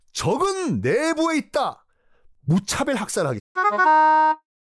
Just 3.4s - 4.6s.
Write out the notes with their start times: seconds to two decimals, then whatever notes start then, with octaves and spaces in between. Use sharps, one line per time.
3.56 F#4
3.63 G#4
3.71 G#3
3.78 F#4
3.85 D#4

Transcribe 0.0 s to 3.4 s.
적은 내부에 있다! 무차별 학살을 하기